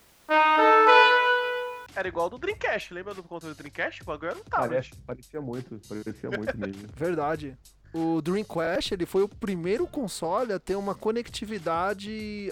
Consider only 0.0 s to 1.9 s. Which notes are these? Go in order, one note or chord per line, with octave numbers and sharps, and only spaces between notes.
D#4
A4
B4